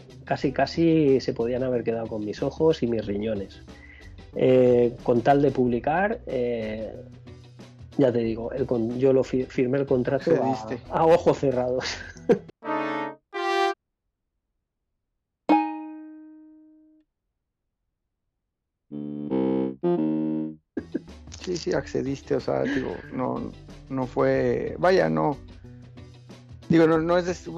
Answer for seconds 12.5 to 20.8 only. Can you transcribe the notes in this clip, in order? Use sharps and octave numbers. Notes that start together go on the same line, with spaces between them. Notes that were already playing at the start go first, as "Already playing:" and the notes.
C#3 A3 D4 D#4
F4 G4
D#4 G#5
D2
C2
F3
D#2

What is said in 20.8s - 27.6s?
sí, sí, accediste, o sea, digo, no, no fue, vaya, no, Digo, no, no es,